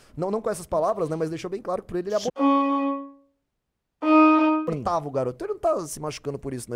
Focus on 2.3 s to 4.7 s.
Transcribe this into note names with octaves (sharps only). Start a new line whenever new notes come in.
C#4
D#4